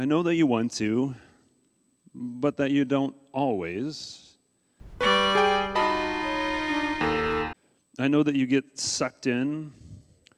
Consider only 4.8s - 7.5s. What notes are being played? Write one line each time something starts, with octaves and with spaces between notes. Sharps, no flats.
G3 B4 D5 C#6
G#4 G5 G#5
D#4 F4 F#4 D#5 A5 B5
C#5
D4
D#2 A4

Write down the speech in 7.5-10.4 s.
I know that you get sucked in